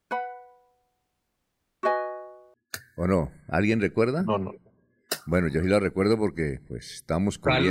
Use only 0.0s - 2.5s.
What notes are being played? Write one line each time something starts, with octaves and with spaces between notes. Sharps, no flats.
B4 F#5 B5
F#4 B4 D#5 G#5